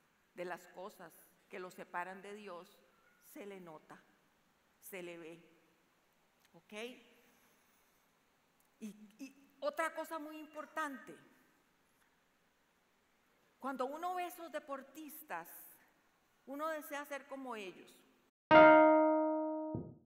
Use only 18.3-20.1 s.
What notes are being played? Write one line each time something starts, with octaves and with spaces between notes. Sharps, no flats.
D#4 F5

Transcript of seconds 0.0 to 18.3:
de las cosas que lo separan de Dios, se le nota, se le ve. ¿Ok? Y, y otra cosa muy importante, cuando uno ve a esos deportistas, uno desea ser como ellos